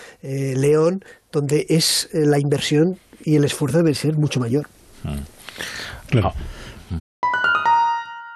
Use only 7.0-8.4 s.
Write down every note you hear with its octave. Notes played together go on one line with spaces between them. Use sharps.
B5
F#6
F6
D#6
A#5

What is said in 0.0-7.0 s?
eh, León, donde es eh, la inversión y el esfuerzo debe ser mucho mayor. Claro.